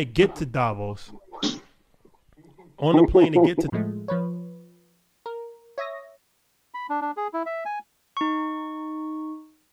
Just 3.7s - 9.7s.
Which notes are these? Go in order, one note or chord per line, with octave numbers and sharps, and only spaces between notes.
A2 F3 G#3 A3
F3 B4 C#5
A#4
C#5 E5 D#6 A#6
B5
D4
D4
G#4
E4
E5
G#5
D#4 C#6